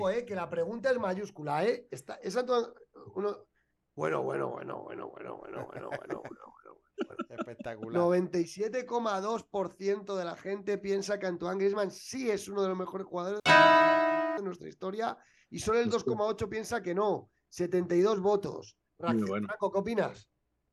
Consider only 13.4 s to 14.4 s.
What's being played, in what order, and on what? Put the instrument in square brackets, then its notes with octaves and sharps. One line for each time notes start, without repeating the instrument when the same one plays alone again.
[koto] D#4 E4 E5 F#5